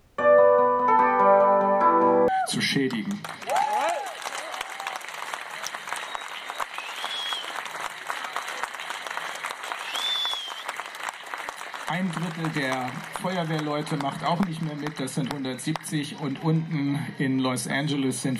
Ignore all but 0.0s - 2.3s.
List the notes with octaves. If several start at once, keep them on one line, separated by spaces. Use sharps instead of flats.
B2 D5
B3
B3
B3
A4
B3 G4
G3
G3
G3
B2 E4
B2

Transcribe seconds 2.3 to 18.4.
zu schädigen. Ein Drittel der Feuerwehrleute macht auch nicht mehr mit, das sind 170 und unten in Los Angeles sind